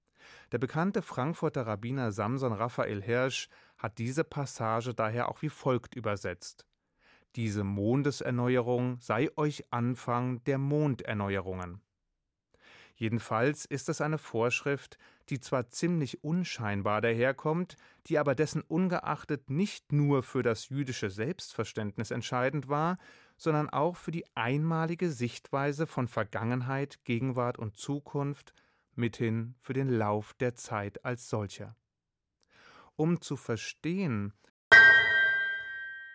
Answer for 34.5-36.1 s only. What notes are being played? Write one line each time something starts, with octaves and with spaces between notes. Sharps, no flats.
G6 A#6 B6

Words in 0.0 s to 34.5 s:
Der bekannte Frankfurter Rabbiner Samson Raphael Hirsch hat diese Passage daher auch wie folgt übersetzt Diese Mondeserneuerung sei euch Anfang der Monderneuerungen. Jedenfalls ist es eine Vorschrift, die zwar ziemlich unscheinbar daherkommt, die aber dessen ungeachtet nicht nur für das jüdische Selbstverständnis entscheidend war, sondern auch für die einmalige Sichtweise von Vergangenheit, Gegenwart und Zukunft, mithin für den Lauf der Zeit als solcher. Um zu verstehen,